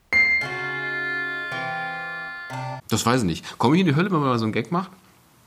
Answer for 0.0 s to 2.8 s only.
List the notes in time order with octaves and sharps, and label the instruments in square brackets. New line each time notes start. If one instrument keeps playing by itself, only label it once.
[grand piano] C7
[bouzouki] C#3 D#4 F#4 [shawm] F4
[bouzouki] E3 C4 G4
C3 D4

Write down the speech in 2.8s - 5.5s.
Das weiß ich nicht. Komme ich in die Hölle, wenn man mal so einen Gag macht?